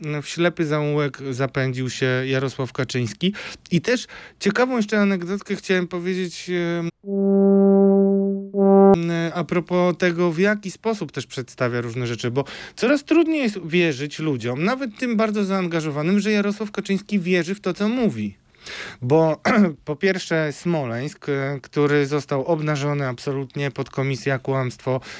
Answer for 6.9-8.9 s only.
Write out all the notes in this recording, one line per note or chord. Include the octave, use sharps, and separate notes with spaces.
G3
G3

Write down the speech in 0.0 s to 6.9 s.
w ślepy zaułek zapędził się Jarosław Kaczyński i też ciekawą jeszcze anegdotkę chciałem powiedzieć